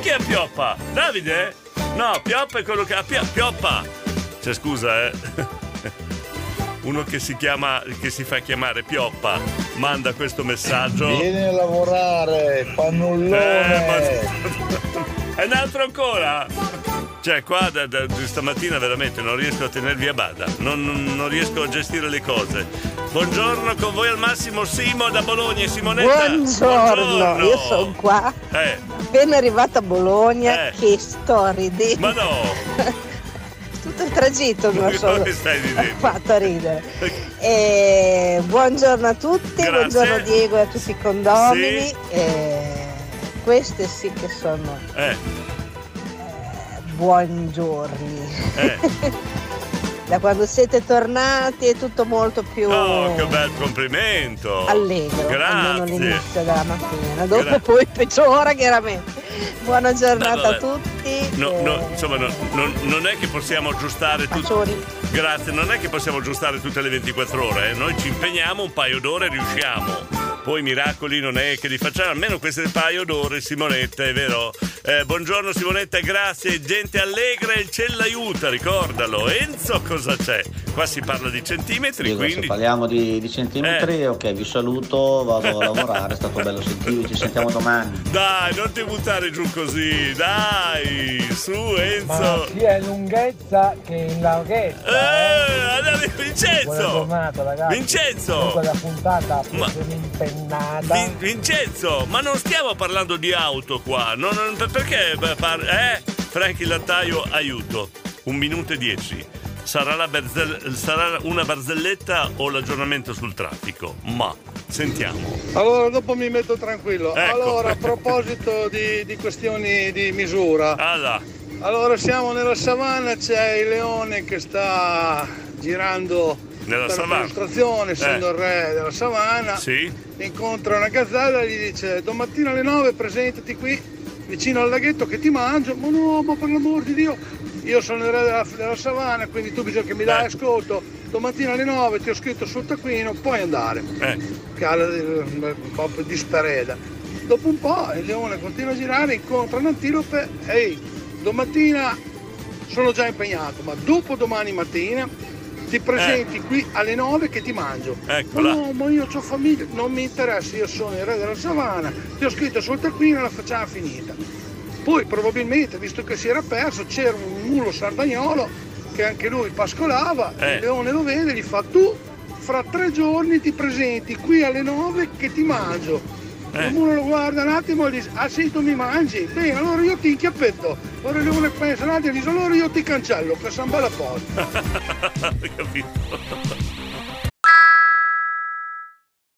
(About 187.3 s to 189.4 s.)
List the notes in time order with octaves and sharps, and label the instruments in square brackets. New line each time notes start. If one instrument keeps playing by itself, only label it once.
[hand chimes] E6 G#6 B6